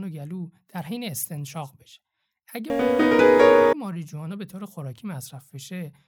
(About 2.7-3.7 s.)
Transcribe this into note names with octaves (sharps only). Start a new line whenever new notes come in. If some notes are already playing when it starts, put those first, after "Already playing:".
Already playing: A#3 C#4
B3
B3 D#4
A#4
G#4 B4
A#4 C#5